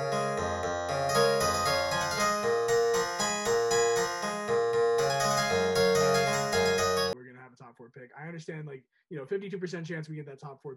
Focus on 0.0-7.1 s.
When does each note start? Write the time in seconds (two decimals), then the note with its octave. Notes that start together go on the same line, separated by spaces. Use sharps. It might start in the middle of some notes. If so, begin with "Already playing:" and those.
Already playing: C#3 A#4
0.12 G#3
0.38 F2
0.63 F2
0.89 C#3
1.09 D#5
1.15 G#3 A#4 C#5
1.40 F2 B4 D#5
1.54 D#5
1.66 F2 C#5 F5
1.91 F3 G#5
2.01 F#5
2.11 F5
2.17 G#3 D#5 F#5
2.43 A#2
2.68 A#2 F#5 A#5
2.94 F3 F#5 A#5
3.19 G#3 G#5 B5
3.45 A#2 F#5 A#5
3.71 A#2 G#5 B5
3.96 F3 F#5 A#5
4.22 G#3
4.48 A#2
4.73 A#2
4.98 C#3 F#5
5.10 G#5
5.20 G#3 D#5 F#5
5.31 F#5
5.37 F5 G#5
5.50 F#2
5.75 F#2 C#5 F5
5.95 D#5 F#5
6.01 C#3
6.14 F5 G#5
6.27 G#3
6.33 F#5 A#5
6.53 F#2 F5 G#5
6.66 G#5
6.78 F#2 D#5 F#5
6.97 C#5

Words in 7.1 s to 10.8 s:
we're going to have a top four pick. I understand, like, you know, 52% chance we get that top four